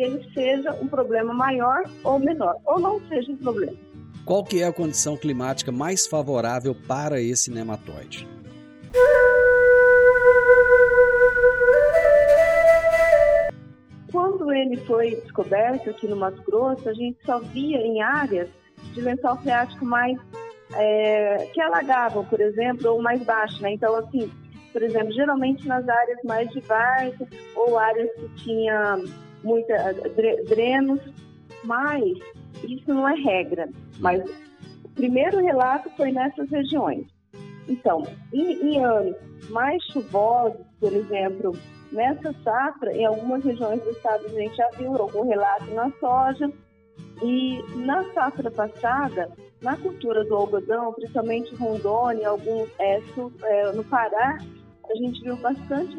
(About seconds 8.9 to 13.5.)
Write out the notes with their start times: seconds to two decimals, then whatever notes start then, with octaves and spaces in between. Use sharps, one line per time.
8.95 B4
9.06 D5
9.16 B4
11.74 D5
11.93 E5
12.05 D5
12.28 D5
12.36 E5
12.66 E5
12.90 E5
13.13 D5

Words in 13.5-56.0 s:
Quando ele foi descoberto aqui no Mato Grosso, a gente só via em áreas de lençol freático mais é, que alagavam, por exemplo, ou mais baixo, né? Então, assim, por exemplo, geralmente nas áreas mais de várzea ou áreas que tinha muita drenos, mas isso não é regra. Mas o primeiro relato foi nessas regiões. Então, em, em anos mais chuvosos, por exemplo, Nessa safra, em algumas regiões do estado, a gente já viu algum relato na soja. E na safra passada, na cultura do algodão, principalmente Rondônia, algum, é, é, no Pará, a gente viu bastante